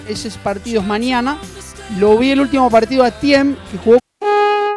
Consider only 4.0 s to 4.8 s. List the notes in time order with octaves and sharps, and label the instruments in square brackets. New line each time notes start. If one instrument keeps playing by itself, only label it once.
[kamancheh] G#4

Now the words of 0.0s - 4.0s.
esos partidos mañana. Lo vi el último partido a Tiem, que jugó